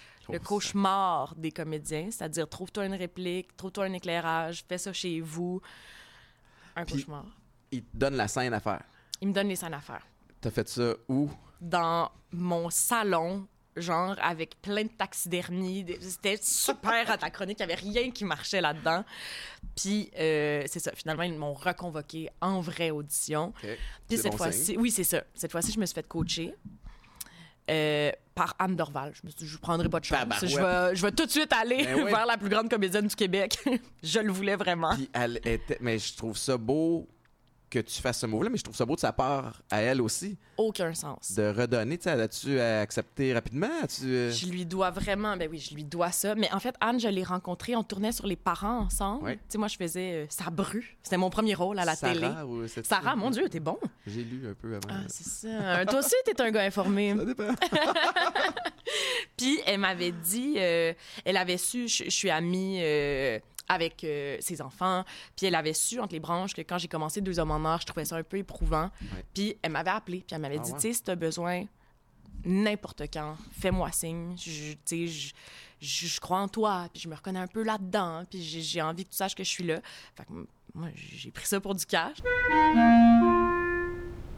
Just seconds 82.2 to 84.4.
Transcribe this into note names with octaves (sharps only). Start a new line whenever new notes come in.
B4
D#4
A#3
F4